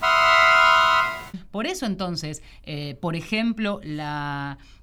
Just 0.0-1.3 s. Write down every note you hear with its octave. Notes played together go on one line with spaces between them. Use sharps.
E5 F#5 B5 C6 D#6 F6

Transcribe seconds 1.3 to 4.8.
Por eso entonces, eh, por ejemplo, la,